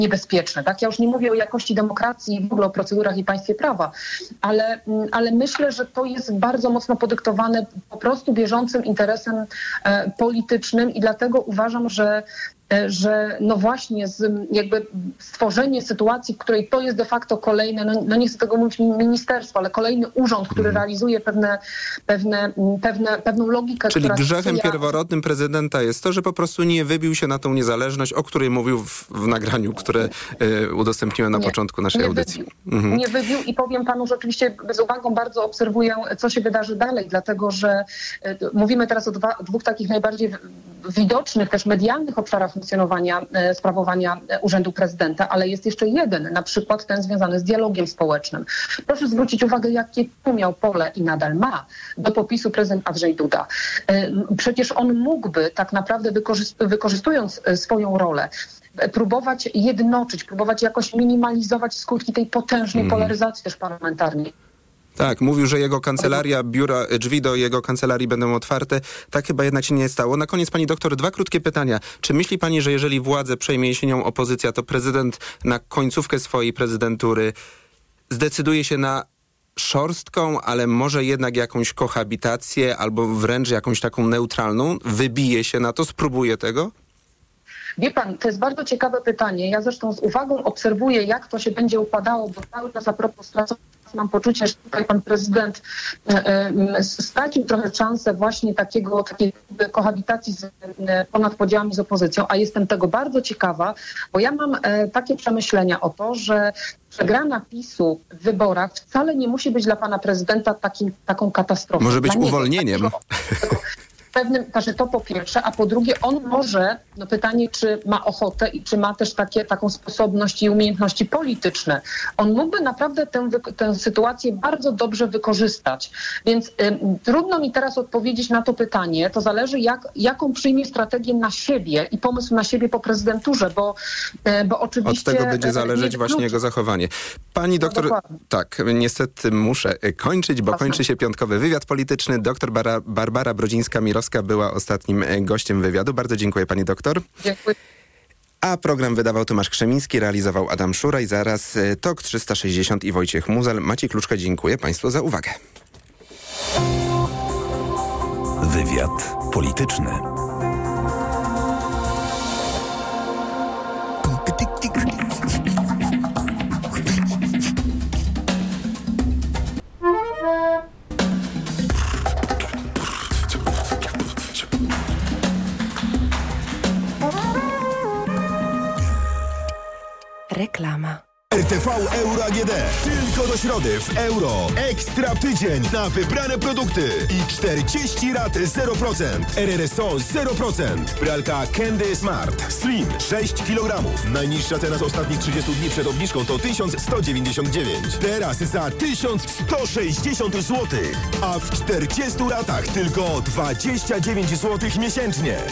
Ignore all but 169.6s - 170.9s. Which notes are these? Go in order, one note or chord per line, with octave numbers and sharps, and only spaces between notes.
F4
A4
A#4
D#5
E4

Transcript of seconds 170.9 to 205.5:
Reklama. RTV Euro AGD. Tylko do środy w euro. Ekstra tydzień na wybrane produkty i 40 rat 0%. RRSO 0%. Pralka Candy Smart Slim 6 kg. Najniższa cena z ostatnich 30 dni przed obniżką to 1199. Teraz za 1160 zł. A w 40 ratach tylko 29 zł miesięcznie.